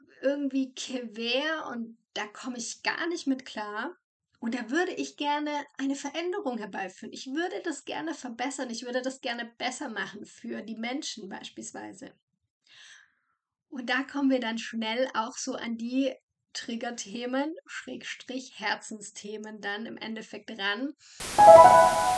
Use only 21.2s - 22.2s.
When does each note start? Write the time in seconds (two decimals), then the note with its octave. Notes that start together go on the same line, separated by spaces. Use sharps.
21.38 G#5
21.47 E5
21.56 B5
21.64 F#5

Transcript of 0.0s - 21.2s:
irgendwie quer und da komme ich gar nicht mit klar. Und da würde ich gerne eine Veränderung herbeiführen. Ich würde das gerne verbessern. Ich würde das gerne besser machen für die Menschen beispielsweise. Und da kommen wir dann schnell auch so an die Triggerthemen, Schrägstrich Herzensthemen dann im Endeffekt ran,